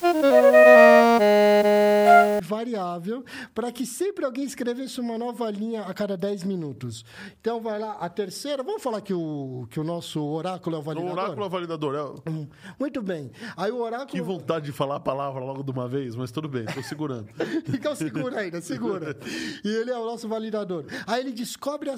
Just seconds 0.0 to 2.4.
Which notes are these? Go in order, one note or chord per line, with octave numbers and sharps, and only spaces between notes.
F4
D#4
C#4
B3 D#5
C#5
D#5
B3
A#3
G#3
G#3
F5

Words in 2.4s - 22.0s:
variável, para que sempre alguém escrevesse uma nova linha a cada 10 minutos. Então, vai lá, a terceira. Vamos falar que o, que o nosso oráculo é o O validador? oráculo é validador. É... Hum, Muito bem. Aí o oráculo. Que vontade de falar a palavra logo de uma vez, mas tudo bem, tô segurando. Então segura ainda, segura. E ele é o nosso validador. Aí ele descobre a